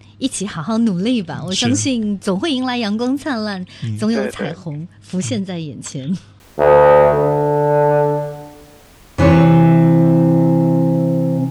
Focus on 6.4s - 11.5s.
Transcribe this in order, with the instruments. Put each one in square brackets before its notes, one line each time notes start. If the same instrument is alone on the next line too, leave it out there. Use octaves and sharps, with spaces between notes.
[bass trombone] D2
D3
[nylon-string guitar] C3 E3 C4 C#5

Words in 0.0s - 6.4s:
一起好好努力吧。我相信总会迎来阳光灿烂，嗯总有彩虹浮现在眼前。